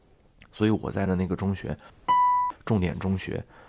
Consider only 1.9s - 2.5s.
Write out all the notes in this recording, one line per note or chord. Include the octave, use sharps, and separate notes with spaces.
B5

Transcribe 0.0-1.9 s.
所以我在的那个中学